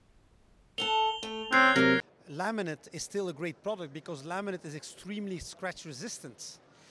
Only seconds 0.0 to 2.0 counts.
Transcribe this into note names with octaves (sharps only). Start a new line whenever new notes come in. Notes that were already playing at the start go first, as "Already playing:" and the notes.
A4 F#5 A5 F7 G7
A3
C#3 C4 F#6 G#6 C7
C3 F#3 A#3 A#4 A#6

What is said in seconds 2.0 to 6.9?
laminate is still a great product because laminate is extremely scratch resistant.